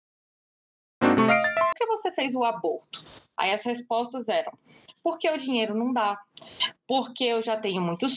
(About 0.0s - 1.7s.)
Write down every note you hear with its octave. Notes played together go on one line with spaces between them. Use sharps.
G#2 A#3 C4 D4 D#4 F#4
C3 A3 C#6
D#5 F5 F6 C7 D7
A6
E5 C6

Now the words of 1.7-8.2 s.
que você fez o aborto? Aí as respostas eram: porque o dinheiro não dá, porque eu já tenho muitos